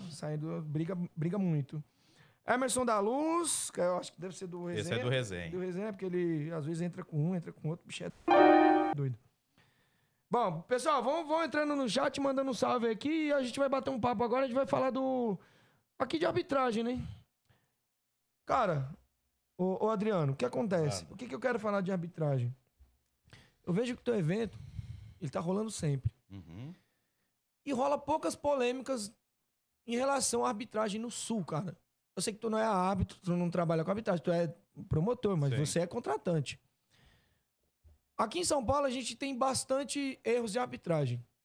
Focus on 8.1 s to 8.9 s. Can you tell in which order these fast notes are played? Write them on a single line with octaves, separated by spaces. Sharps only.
F4 G5 D5 D#4 F#4